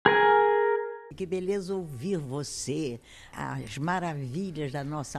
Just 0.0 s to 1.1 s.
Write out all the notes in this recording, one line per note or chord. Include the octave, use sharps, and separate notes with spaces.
G#4 A#4 G#5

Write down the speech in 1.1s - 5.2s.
e que beleza ouvir você, as maravilhas da nossa